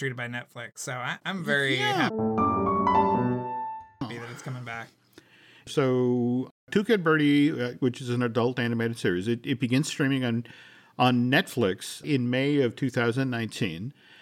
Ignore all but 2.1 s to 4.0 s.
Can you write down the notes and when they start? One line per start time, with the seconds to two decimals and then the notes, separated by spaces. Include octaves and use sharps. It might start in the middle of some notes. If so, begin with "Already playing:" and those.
Already playing: A3
2.18 A2
2.38 F#2 D6
2.56 G3
2.66 C#6
2.76 F#2
2.87 B5
2.95 G3 A5
3.15 B2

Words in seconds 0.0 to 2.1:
treated by Netflix. So I, am very yeah.